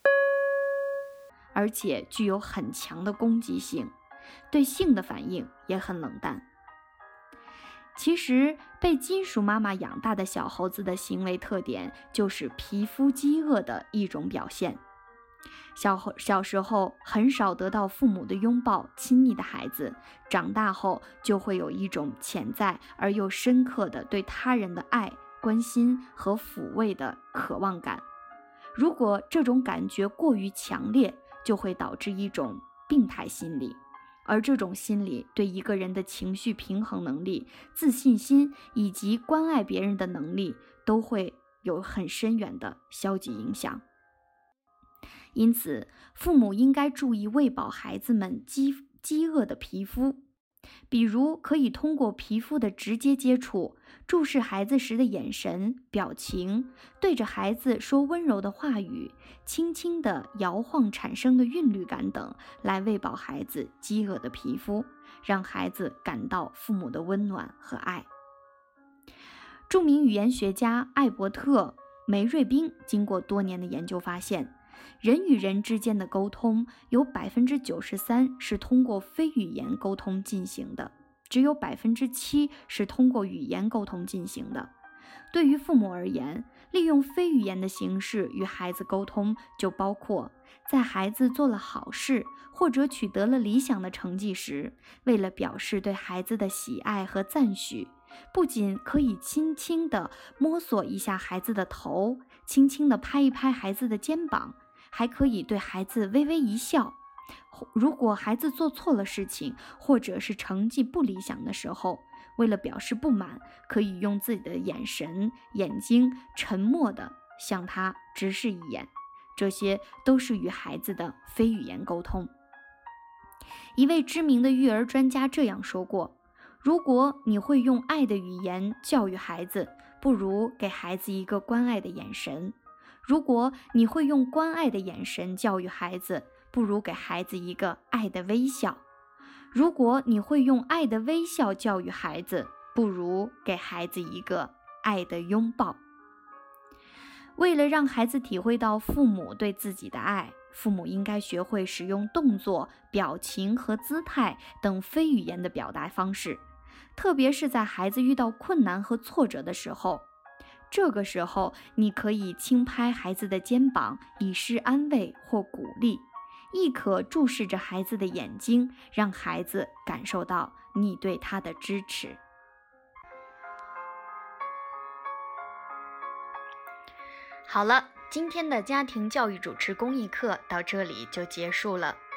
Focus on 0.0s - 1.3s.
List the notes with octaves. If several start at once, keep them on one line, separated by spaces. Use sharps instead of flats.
C#5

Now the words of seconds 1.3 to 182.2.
而且具有很强的攻击性，对性的反应也很冷淡。其实，被金属妈妈养大的小猴子的行为特点，就是皮肤饥饿的一种表现。小后小时候很少得到父母的拥抱亲昵的孩子，长大后就会有一种潜在而又深刻的对他人的爱、关心和抚慰的渴望感。如果这种感觉过于强烈，就会导致一种病态心理，而这种心理对一个人的情绪平衡能力、自信心以及关爱别人的能力都会有很深远的消极影响。因此，父母应该注意喂饱孩子们饥饥饿的皮肤，比如可以通过皮肤的直接接触、注视孩子时的眼神、表情、对着孩子说温柔的话语、轻轻的摇晃产生的韵律感等，来喂饱孩子饥饿的皮肤，让孩子感到父母的温暖和爱。著名语言学家艾伯特·梅瑞宾经过多年的研究发现。人与人之间的沟通有百分之九十三是通过非语言沟通进行的，只有百分之七是通过语言沟通进行的。对于父母而言，利用非语言的形式与孩子沟通，就包括在孩子做了好事或者取得了理想的成绩时，为了表示对孩子的喜爱和赞许，不仅可以轻轻地摸索一下孩子的头，轻轻地拍一拍孩子的肩膀，还可以对孩子微微一笑。如果孩子做错了事情，或者是成绩不理想的时候，为了表示不满，可以用自己的眼神、眼睛沉默地向他直视一眼。这些都是与孩子的非语言沟通。一位知名的育儿专家这样说过：“如果你会用爱的语言教育孩子，不如给孩子一个关爱的眼神；如果你会用关爱的眼神教育孩子，不如给孩子一个爱的微笑。如果你会用爱的微笑教育孩子，不如给孩子一个爱的拥抱。为了让孩子体会到父母对自己的爱，父母应该学会使用动作、表情和姿态等非语言的表达方式，特别是在孩子遇到困难和挫折的时候。这个时候，你可以轻拍孩子的肩膀，以示安慰或鼓励。亦可注视着孩子的眼睛，让孩子感受到你对他的支持。好了，今天的家庭教育主持公益课到这里就结束了，